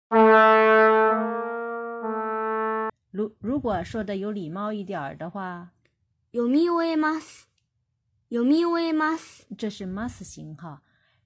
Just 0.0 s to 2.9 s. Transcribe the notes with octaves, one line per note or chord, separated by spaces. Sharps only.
A3
A#3
A3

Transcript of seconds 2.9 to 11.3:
如如果说的有礼貌一点儿的话，読み終えます，読み終えます。这是 mas 型哈，